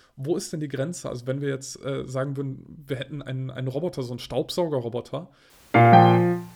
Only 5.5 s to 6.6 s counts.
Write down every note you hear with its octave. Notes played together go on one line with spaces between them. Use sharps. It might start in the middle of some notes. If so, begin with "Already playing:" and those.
A#2 F5
F5
F3 G5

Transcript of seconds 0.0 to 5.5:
wo ist denn die Grenze? Also wenn wir jetzt äh, sagen würden, wir hätten einen, einen Roboter, so einen Staubsaugerroboter,